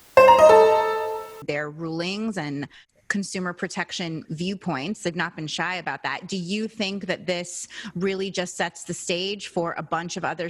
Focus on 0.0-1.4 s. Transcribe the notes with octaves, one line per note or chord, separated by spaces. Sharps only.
C5
A#5
D#5
A4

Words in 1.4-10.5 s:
their rulings and consumer protection viewpoints. They've not been shy about that. Do you think that this really just sets the stage for a bunch of other